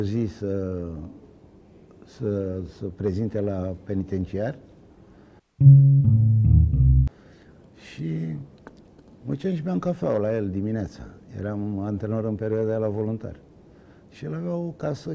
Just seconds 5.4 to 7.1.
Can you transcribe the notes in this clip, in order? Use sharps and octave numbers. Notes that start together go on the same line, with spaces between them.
C#3
A2
D#2
C2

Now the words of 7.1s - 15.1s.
și mă duceam și beam cafeaua la el dimineața. Eram antrenor în perioada aia la voluntar. Și el avea o casă